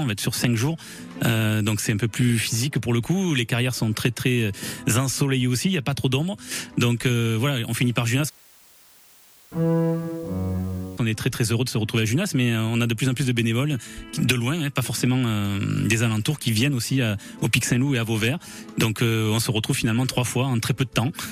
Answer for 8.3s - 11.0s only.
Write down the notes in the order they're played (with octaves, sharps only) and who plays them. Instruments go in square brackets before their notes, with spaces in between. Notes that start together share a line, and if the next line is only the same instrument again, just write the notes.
[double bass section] E3
F#2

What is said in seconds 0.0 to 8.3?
On va être sur cinq jours, euh, donc c'est un peu plus physique pour le coup. Les carrières sont très très ensoleillées aussi. Il n'y a pas trop d'ombre. Donc euh, voilà, on finit par Junas.